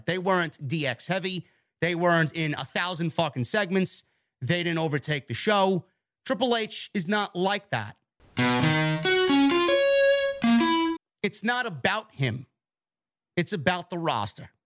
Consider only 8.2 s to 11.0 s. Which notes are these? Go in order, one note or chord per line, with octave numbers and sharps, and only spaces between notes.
B2
D#3
F#4
C#4
F4
C#5
A#3
E4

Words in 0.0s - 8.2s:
They weren't DX heavy. They weren't in a thousand fucking segments. They didn't overtake the show. Triple H is not like that.